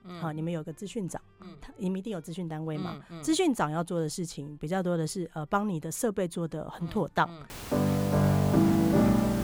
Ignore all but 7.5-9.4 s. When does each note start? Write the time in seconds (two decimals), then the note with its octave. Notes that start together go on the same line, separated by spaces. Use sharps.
7.71 G2 D3 B3 D4
8.12 G1 G2 D3
8.52 A1 G2 E3 A3
8.92 B1 A2 G3 D4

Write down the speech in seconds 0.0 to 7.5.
好，你们有个资讯长，嗯，他你们一定有资讯单位嘛，资讯长要做的事情比较多的是，呃，帮你的设备做的很妥当，